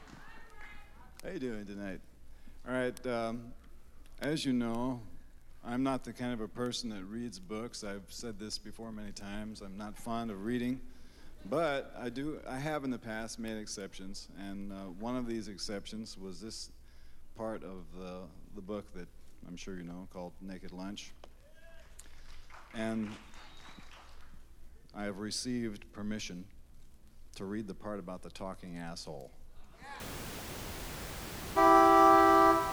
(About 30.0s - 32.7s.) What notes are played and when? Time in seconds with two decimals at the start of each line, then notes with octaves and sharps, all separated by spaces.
31.56 E4 G4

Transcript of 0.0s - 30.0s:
How you doing tonight? All right. Um, as you know, I'm not the kind of a person that reads books. I've said this before many times. I'm not fond of reading, but I do. I have in the past made exceptions, and uh, one of these exceptions was this part of the the book that I'm sure you know called Naked Lunch, and I have received permission to read the part about the talking asshole.